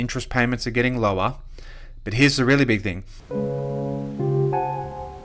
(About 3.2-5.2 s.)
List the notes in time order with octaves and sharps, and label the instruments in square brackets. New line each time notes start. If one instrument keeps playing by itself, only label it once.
[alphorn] C#3 [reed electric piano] G#3 B4
[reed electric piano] C#3 F4 [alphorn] G4
[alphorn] C5 [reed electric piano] F#5 G#5 A5
[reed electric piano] C#2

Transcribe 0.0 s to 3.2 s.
interest payments are getting lower. But here's the really big thing